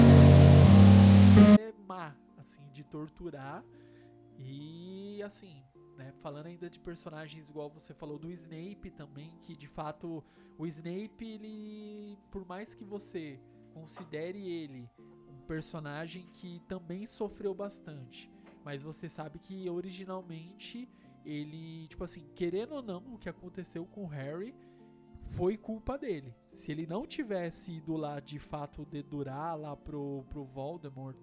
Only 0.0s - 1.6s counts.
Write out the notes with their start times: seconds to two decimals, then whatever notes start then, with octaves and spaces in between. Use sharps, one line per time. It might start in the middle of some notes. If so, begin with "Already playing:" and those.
Already playing: F2 C#3 A#3
0.64 G2
1.37 G#3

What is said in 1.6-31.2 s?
é má, assim, de torturar. E assim, né, falando ainda de personagens igual você falou do Snape também, que de fato o Snape, ele, por mais que você considere ele um personagem que também sofreu bastante, mas você sabe que originalmente ele, tipo assim, querendo ou não, o que aconteceu com o Harry foi culpa dele. Se ele não tivesse ido lá de fato dedurar lá pro, pro Voldemort